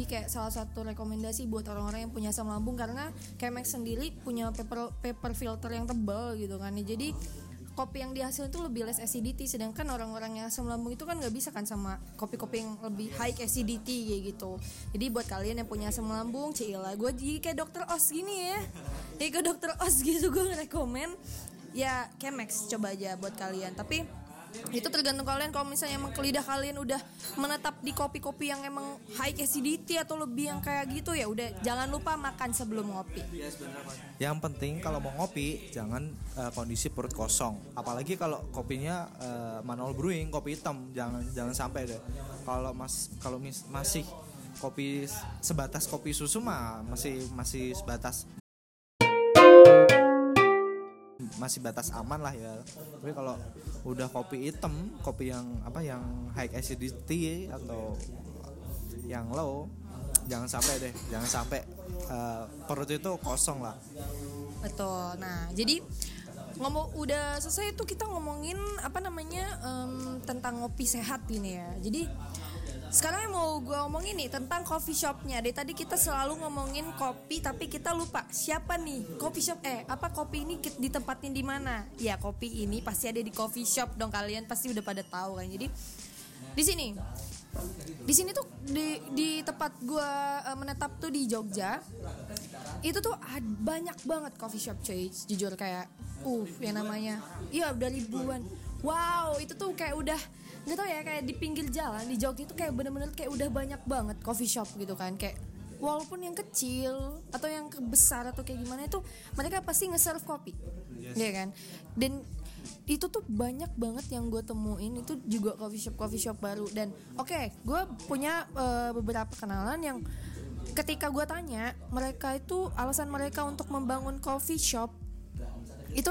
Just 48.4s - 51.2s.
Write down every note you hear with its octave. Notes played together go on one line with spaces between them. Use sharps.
A#4
D#4 F4 C5
D#3
C#4
G4